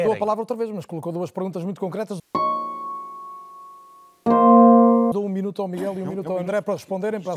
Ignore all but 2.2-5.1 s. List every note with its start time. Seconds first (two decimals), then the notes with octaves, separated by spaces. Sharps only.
2.35 C#6
4.26 A#3 C5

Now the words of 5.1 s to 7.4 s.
Dou um minuto ao Miguel e um não, minuto ao André para responderem, para a